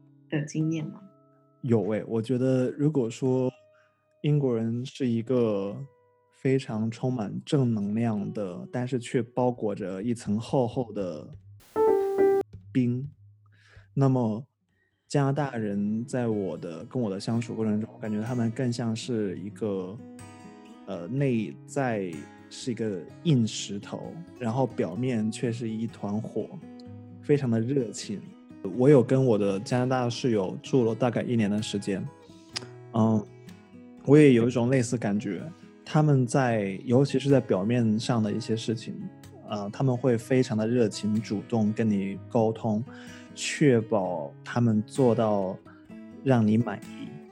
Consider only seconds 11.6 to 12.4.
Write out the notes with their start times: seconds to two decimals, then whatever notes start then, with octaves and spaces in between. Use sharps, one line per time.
11.76 A4
11.87 G4
12.18 G4